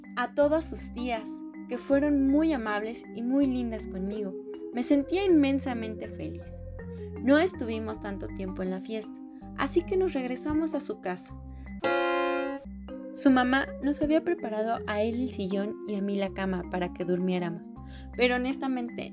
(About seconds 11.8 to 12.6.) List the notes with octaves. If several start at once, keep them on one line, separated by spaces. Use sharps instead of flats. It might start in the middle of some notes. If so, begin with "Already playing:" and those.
C#4 F4 C5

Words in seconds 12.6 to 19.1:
Su mamá nos había preparado a él el sillón y a mí la cama para que durmiéramos pero honestamente